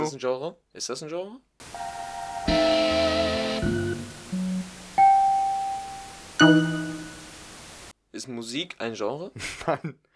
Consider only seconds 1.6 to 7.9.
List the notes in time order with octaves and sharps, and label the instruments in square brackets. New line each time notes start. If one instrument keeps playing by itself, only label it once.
[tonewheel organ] F5 G5 A#5
[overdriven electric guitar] A3 C4 [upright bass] D#4 [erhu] E5
[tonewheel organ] E2
[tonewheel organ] G2 F4 F#6 [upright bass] D3 A#3
[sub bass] F#3
[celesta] G5
[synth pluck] E3 D#4 F#6